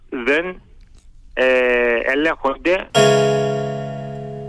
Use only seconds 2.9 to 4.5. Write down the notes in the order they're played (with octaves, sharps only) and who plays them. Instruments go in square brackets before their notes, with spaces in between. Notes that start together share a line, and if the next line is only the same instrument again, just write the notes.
[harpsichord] C#3 E3 G#3 C#4 A#4 C#5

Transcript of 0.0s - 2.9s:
δεν ε, ελέγχονται,